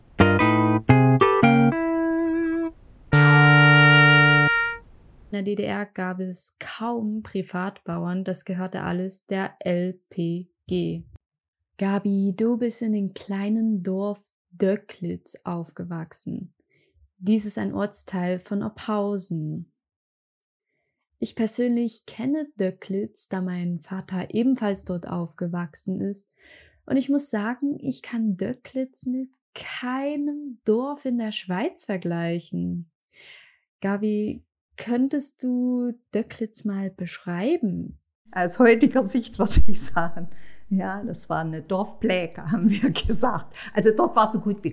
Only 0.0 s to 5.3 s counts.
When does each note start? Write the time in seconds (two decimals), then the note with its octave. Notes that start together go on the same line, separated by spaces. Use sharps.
0.20 G2 F4 A#4 D#5
0.39 A2 D#4 B4
0.89 C3 G#4
1.21 G4 A4 B4
1.43 C#3 A#3 A#4 F5 G5
1.72 E4
3.13 D3 A#4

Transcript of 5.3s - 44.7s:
der DDR gab es kaum Privatbauern, das gehörte alles der LPG. Gabi, du bist in dem kleinen Dorf Döcklitz aufgewachsen. Dies ist ein Ortsteil von Ophausen. Ich persönlich kenne Döcklitz, da mein Vater ebenfalls dort aufgewachsen ist. Und ich muss sagen, ich kann Döcklitz mit keinem Dorf in der Schweiz vergleichen. Gabi, könntest du Döcklitz mal beschreiben? Aus heutiger Sicht würde ich sagen, ja, das war eine Dorfpläge, haben wir gesagt. Also dort war so gut wie